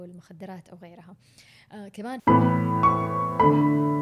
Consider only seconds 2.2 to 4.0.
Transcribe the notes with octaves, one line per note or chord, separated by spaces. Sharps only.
A2 E3 B3 B5
C#6
D3 A3 B5